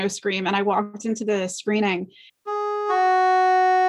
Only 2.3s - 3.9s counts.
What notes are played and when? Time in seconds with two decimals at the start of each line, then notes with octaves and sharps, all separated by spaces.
2.47 G#4
2.89 F#4